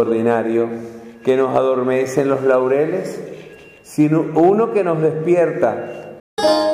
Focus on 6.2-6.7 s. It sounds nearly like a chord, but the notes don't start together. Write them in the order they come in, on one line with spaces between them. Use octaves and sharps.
G#4 D#4 F4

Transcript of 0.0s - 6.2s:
ordinario que nos adormece en los laureles, sino uno que nos despierta